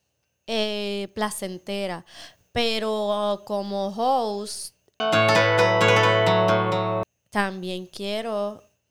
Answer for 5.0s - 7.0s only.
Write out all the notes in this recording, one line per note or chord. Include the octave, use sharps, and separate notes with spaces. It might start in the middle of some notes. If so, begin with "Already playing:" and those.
Already playing: A3 F#5
A2 C#5
A4
A2 B4
F#3 B4
A2 C#5
B4
A4
A3 B4
F#3
A2
F#3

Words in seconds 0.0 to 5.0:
eh, placentera. Pero como host,